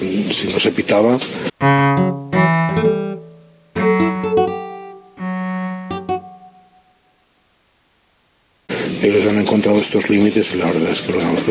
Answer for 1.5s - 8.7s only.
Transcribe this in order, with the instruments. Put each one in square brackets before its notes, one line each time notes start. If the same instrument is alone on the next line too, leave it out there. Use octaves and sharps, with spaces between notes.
[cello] C#3
[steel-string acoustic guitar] F#3
[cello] E3 [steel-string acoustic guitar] F#3
[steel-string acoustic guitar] G3
A3
G3
[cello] F#3 [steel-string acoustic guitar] A3
[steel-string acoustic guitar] E4
A4
F#4
G4
[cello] F#3
[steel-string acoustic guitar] G4
F#4